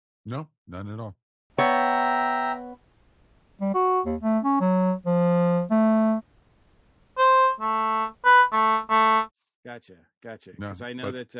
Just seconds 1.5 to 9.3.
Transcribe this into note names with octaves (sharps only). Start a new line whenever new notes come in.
B3 C#5 E5 G5 A#5
G3
F#4
D#2
A3
C#4
F#3
F3
A3
C5
A3
B4
A3
A3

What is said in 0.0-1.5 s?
No, none at all.